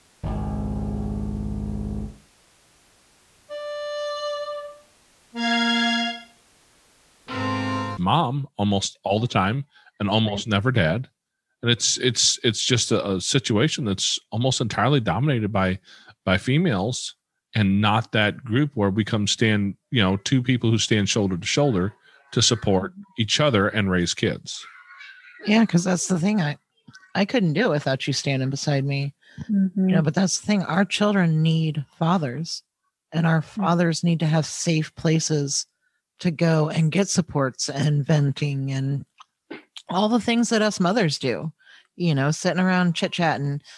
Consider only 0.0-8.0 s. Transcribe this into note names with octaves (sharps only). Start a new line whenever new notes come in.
G#1 C#2
D5
A#3 F5 G#6
G#2 C3 B3 C4 F4 A4 A#4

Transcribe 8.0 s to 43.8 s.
mom almost all the time and almost never dad. And it's it's it's just a, a situation that's almost entirely dominated by by females and not that group where we come stand, you know, two people who stand shoulder to shoulder to support each other and raise kids. Yeah, because that's the thing. I I couldn't do it without you standing beside me. Mhm. You know, but that's the thing. Our children need fathers, and our mm-hmm. fathers need to have safe places to go and get supports and venting and all the things that us mothers do. You know, sitting around chit chatting.